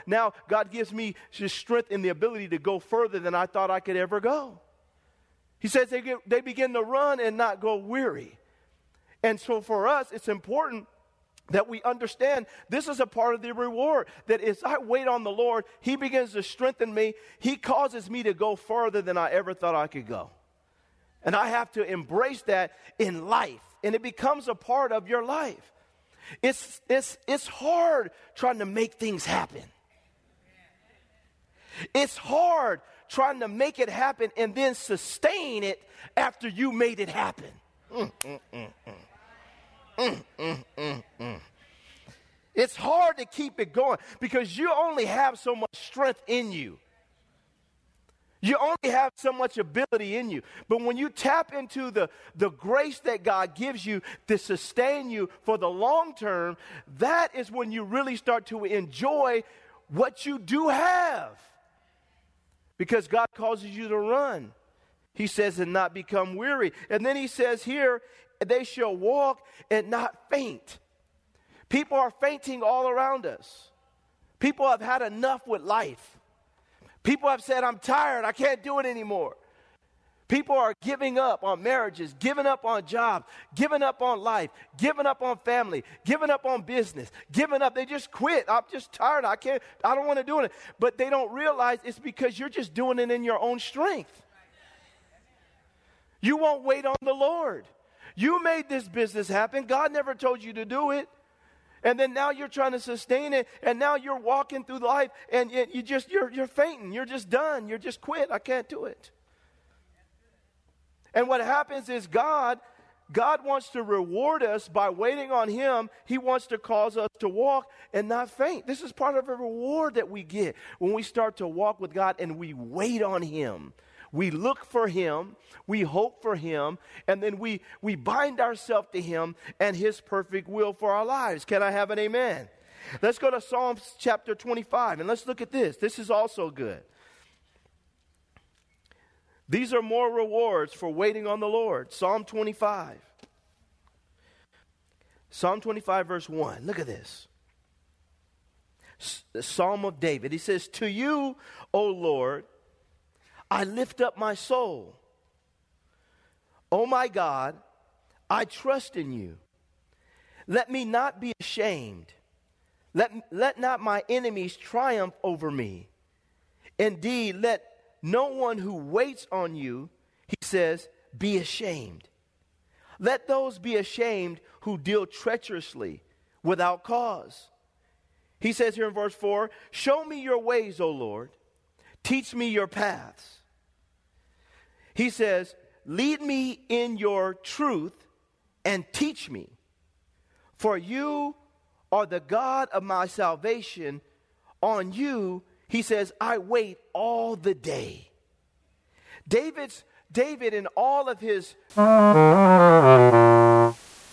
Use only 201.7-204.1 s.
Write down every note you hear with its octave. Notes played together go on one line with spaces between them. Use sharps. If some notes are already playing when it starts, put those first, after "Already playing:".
G#3
A3
G#3
D#3
G3
F#3
F3
E3
C3
B2
A#2